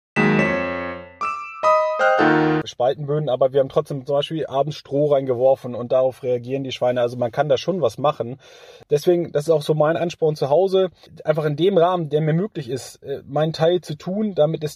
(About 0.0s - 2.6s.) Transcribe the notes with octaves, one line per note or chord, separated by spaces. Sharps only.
D#2 F#3 G#3 B6 E7
F2 C#5 B6 E7
D6 E6 E7
D#5 B5 D#6
C5 D#5 G5 F6 F#6
D#2 D#3 F4 A4 F#5 G6